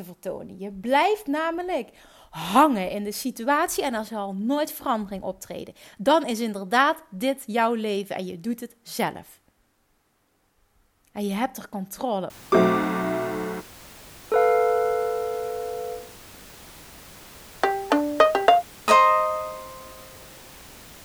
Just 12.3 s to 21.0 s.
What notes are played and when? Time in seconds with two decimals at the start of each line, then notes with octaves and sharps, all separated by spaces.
12.52 B1 F#3 A3 C4 F#4 D6
14.32 A4 B4 F5
17.63 G4
17.92 D4
18.20 D#5
18.35 G4
18.48 F5
18.88 C5 D#5 A#5 D#6